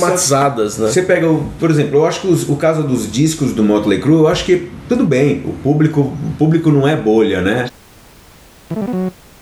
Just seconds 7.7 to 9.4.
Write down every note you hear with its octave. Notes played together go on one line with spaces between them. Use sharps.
E3
A3
G3
B3
F#3